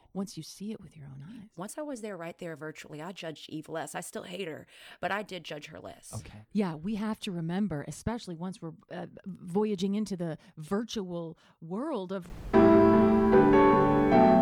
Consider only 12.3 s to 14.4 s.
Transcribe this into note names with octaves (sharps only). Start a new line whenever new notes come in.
A2 G3 E4 G4
A2 G3
D3 G3 G4 B4
A4 C#5
D3 G3
B2 F#3 A3 E5 G5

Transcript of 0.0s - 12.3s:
Once you see it with your own eyes. Once I was there, right there, virtually, I judged Eve less. I still hate her, but I did judge her less. Okay. Yeah, we have to remember, especially once we're uh, voyaging into the virtual world of